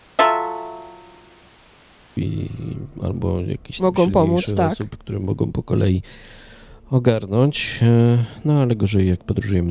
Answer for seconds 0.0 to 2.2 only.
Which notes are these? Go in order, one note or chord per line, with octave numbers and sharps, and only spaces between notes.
F#3 F4 A4 E5